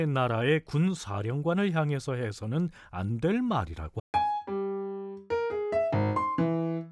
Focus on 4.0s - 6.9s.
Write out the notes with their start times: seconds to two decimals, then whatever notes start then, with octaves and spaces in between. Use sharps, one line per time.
4.14 G#5
4.47 G3
5.30 A#4
5.50 G#4
5.72 E5
5.93 G#1
6.16 C6
6.38 E3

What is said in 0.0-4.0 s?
나라의 군 사령관을 향해서 해서는 안될 말이라고